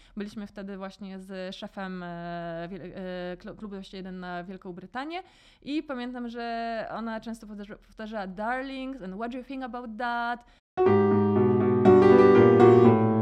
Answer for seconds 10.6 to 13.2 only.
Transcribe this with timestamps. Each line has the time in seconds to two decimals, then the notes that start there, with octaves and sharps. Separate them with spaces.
10.77 F#4
10.86 G#2 G4
11.11 G#2
11.36 B2
11.60 B2
11.85 G2 F#4
12.02 G4
12.10 B3
12.18 G4
12.35 A#2 G4
12.60 A#2 F#4
12.85 A2